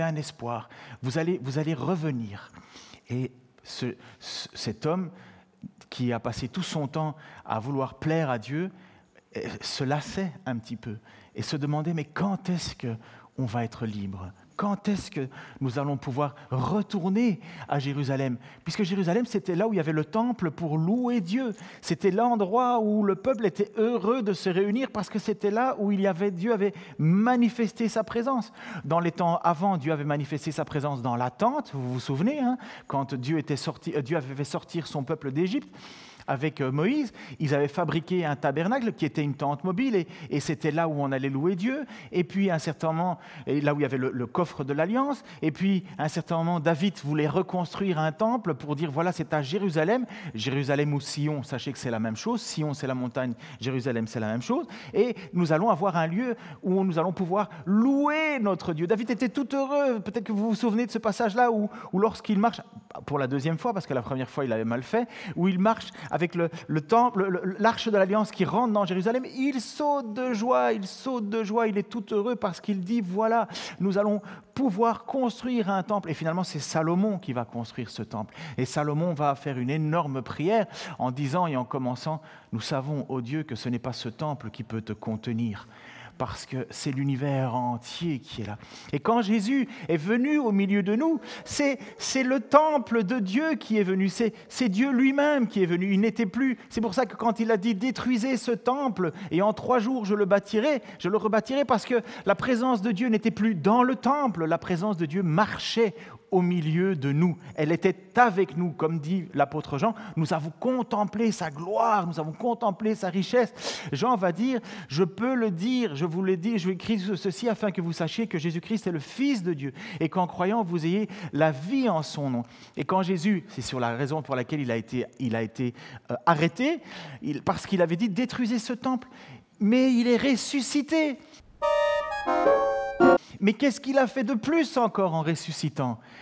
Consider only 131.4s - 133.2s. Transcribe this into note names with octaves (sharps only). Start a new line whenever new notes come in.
D5 D#5 A#5
G#5
C4 D#4 F4
A4 C#5 G5
A#3 C4 C#4 F4 F#4 F6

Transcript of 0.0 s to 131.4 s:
un espoir. Vous allez, vous allez revenir. Et cet homme qui a passé tout son temps à vouloir plaire à Dieu eh, se lassait un petit peu et se demandait mais quand est-ce qu'on va être libre? Quand est-ce que nous allons pouvoir retourner à Jérusalem? Puisque Jérusalem, c'était là où il y avait le temple pour louer Dieu. C'était l'endroit où le peuple était heureux de se réunir parce que c'était là où il y avait, Dieu avait manifesté sa présence. Dans les temps avant, Dieu avait manifesté sa présence dans la tente, vous vous souvenez, hein, quand Dieu, sorti, Dieu avait fait sortir son peuple d'Égypte avec euh, Moïse, ils avaient fabriqué un tabernacle qui était une tente mobile et, c'était là où on allait louer Dieu. Et puis, à un certain moment, là où il y avait le, coffre de l'Alliance, et puis, à un certain moment, David voulait reconstruire un temple pour dire voilà, c'est à Jérusalem, Jérusalem ou Sion, sachez que c'est la même chose. Sion, c'est la montagne, Jérusalem, c'est la même chose. Et nous allons avoir un lieu où nous allons pouvoir louer notre Dieu. David était tout heureux. Peut-être que vous vous souvenez de ce passage-là où, lorsqu'il marche, pour la deuxième fois, parce que la première fois il avait mal fait, où il marche avec le, temple, l'arche de l'alliance qui rentre dans Jérusalem, il saute de joie, il saute de joie, il est tout heureux parce qu'il dit, voilà, nous allons pouvoir construire un temple. Et finalement, c'est Salomon qui va construire ce temple. Et Salomon va faire une énorme prière en disant et en commençant, nous savons, ô Dieu, que ce n'est pas ce temple qui peut te contenir, parce que c'est l'univers entier qui est là. Et quand Jésus est venu au milieu de nous, c'est, le temple de Dieu qui est venu, c'est, c'est Dieu lui-même qui est venu. Il n'était plus. C'est pour ça que quand il a dit détruisez ce temple et en trois jours je le bâtirai, je le rebâtirai parce que la présence de Dieu n'était plus dans le temple, la présence de Dieu marchait au milieu de nous. Elle était avec nous, comme dit l'apôtre Jean. Nous avons contemplé sa gloire, nous avons contemplé sa richesse. Jean va dire, je peux le dire, je vous l'ai dit, je écrit ceci afin que vous sachiez que Jésus-Christ est le Fils de Dieu et qu'en croyant, vous ayez la vie en son nom. Et quand Jésus, c'est sur la raison pour laquelle il a été, il a été euh, arrêté, parce qu'il avait dit, détruisez ce temple, mais il est ressuscité.